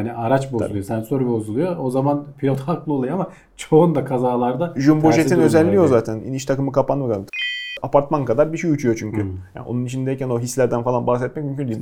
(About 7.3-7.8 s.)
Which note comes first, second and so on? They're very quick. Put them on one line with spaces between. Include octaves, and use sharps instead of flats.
D#7 C7 G7 B6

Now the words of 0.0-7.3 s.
Hani araç bozuluyor, sensör bozuluyor. O zaman pilot haklı oluyor ama çoğunda kazalarda Jumbo jetin özelliği o zaten. İniş takımı kapanmıyor.